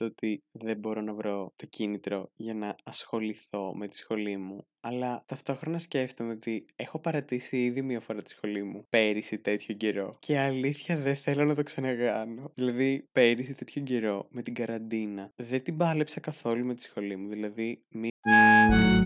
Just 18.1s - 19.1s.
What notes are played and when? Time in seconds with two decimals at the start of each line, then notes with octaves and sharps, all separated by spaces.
18.26 A2 G#5
18.69 G#1 F#3 F#5